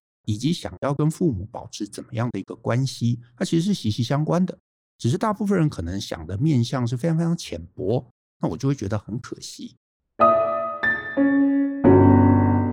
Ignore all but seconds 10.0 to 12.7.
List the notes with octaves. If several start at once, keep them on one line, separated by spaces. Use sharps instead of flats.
D5 E5 D#6
A6
C#4
G1 B2 C#4 F#4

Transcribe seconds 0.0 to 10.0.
以及想要跟父母保持怎么样的一个关系，它其实是息息相关的。只是大部分人可能想的面向是非常非常浅薄，那我就会觉得很可惜。